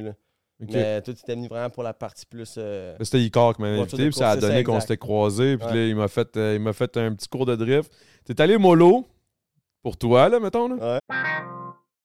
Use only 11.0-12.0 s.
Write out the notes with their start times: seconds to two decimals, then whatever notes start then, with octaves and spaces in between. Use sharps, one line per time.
11.09 C2 C3 F3 C4
11.24 D#3 D#4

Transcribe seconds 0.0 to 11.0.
Là. Mais toi, tu étais venu vraiment pour la partie plus. euh, C'était Icar qui m'avait invité, puis ça a donné qu'on s'était croisés, puis Ouais. là, il m'a fait, euh, il fait un petit cours de drift. T'es allé mollo pour toi, là, mettons, là?